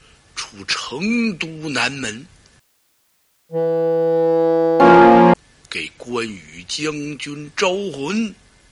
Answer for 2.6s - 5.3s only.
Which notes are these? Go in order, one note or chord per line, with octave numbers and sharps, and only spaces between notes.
E3
F3 A#3 C#4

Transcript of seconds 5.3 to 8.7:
给关羽将军招魂。